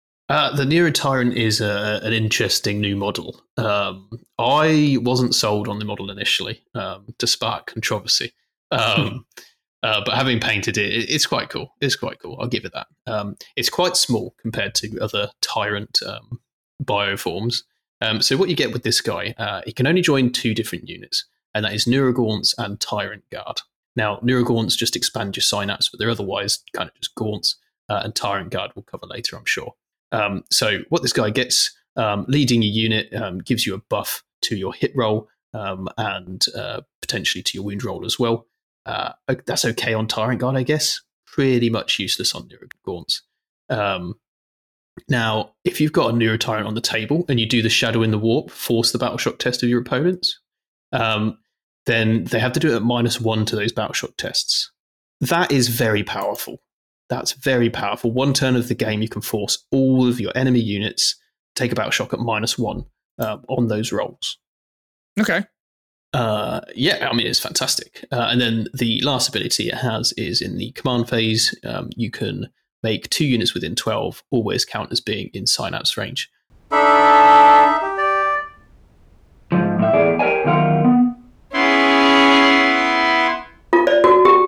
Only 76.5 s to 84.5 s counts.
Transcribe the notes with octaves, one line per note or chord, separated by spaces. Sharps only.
D4 D#4 A4 E5 B5
G4
D5
G#2 F3
A2 E5
E2 A2 G#4 D5
G4 A#4 C#5 D5 G#5
E2 D#3 F#3 F4 A#4 F#5
B3
B3 C#4 E4 G#4 C6
F4
D5
F#4
G4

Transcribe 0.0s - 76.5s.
Uh, the Neurotyrant is a, an interesting new model. Um, I wasn't sold on the model initially um, to spark controversy. Um, uh, but having painted it, it, it's quite cool. It's quite cool. I'll give it that. Um, it's quite small compared to other Tyrant um, bioforms. Um, so what you get with this guy, uh, he can only join two different units, and that is Neurogaunts and Tyrant Guard. Now, Neurogaunts just expand your synapse, but they're otherwise kind of just gaunts, uh, and Tyrant Guard we'll cover later, I'm sure. Um, so what this guy gets, um, leading a unit, um, gives you a buff to your hit roll um, and uh, potentially to your wound roll as well. Uh, that's okay on Tyrant Guard, I guess. Pretty much useless on Neurogaunts. Um, now, if you've got a Neurotyrant on the table and you do the Shadow in the Warp, force the Battle Shock test of your opponents, um, then they have to do it at minus one to those Battle Shock tests. That is very powerful. That's very powerful. One turn of the game, you can force all of your enemy units take a Battle Shock at minus one um, on those rolls. Okay. Uh, yeah, I mean, it's fantastic. Uh, and then the last ability it has is in the command phase, um, you can make two units within 12 always count as being in synapse range